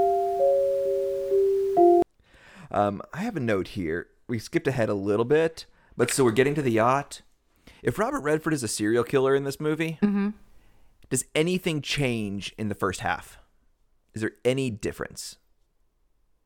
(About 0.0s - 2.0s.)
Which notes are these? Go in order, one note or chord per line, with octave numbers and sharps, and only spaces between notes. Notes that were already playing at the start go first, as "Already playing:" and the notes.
Already playing: G4 F5
C#5
G4
G4
F4 F5